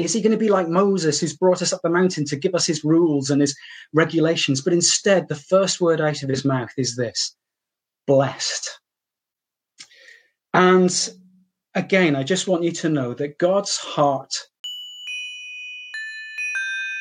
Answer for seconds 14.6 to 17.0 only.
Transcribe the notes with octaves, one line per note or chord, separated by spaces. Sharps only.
F#7
D#7
A6
D#7
G6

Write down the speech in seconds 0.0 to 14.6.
Is he going to be like moses who's brought us up the mountain to give us his rules and his regulations? But instead the first word out of his mouth is this blessed. And again i just want you to know that god's heart